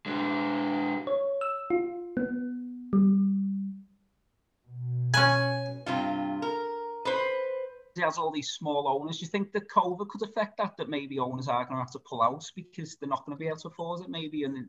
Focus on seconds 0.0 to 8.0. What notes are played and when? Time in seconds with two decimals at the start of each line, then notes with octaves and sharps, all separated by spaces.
0.06 G#3 D4
1.07 C#5
1.41 E6
1.70 F4
2.17 B3
2.93 G3
4.67 B2
5.14 C#4 B4 G#5
5.86 G2 C3 F4
6.42 A#4
7.05 B4 C5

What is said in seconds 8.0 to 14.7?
he has all these small owners. Do you think that COVID could affect that, that maybe owners are going to have to pull out because they're not going to be able to afford it maybe? And